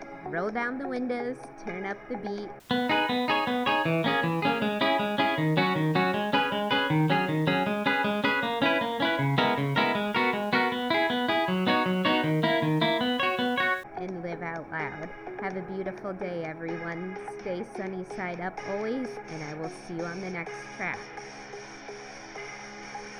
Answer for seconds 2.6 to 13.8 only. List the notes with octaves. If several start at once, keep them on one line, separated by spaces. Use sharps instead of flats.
B3
D#4 G#4 B4
B3
D#4 G#4 C#5
B3
D#4 G#4 C#5
E3
A#3 C#4 G#4
E3
A#3 C#4 G#4
G#3
C#4 E4 G#4
G#3
C#4 E4 G#4
D#3
F#3 C#4 F#4
D#3
F#3 C#4 F#4
G#3
C#4 G#4 B4
G#3
C#4 G#4 B4
D#3
F#3 C#4 G#4
D#3
F#3 C#4 G#4
G#3
C#4 G#4 B4
G#3
C#4 G#4 B4
A#3
C#4 E4 B4
A#3
C#4 E4 B4
C#3
G#3 B3 E4 A#4
C#3
G#3 B3 E4 A#4
G#3
B3 F#4 A#4
G#3
B3 F#4 A#4
B3
E4 G#4
B3
E4 G#4
F#3
B3 D#4 F#4 C#5
F#3
B3 D#4 F#4 C#5
D#3
A#3 E4
D#3
A#3 E4
B3
F#4 C#5
B3
F#4 C#5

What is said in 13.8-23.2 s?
and live out loud. Have a beautiful day, everyone. Stay sunny side up always, and I will see you on the next track.